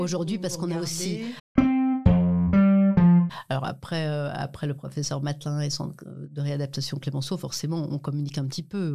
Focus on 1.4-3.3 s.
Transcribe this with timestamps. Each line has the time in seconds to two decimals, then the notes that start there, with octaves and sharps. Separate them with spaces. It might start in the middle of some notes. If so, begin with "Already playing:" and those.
1.58 C4
2.05 F2
2.53 G3
2.97 F3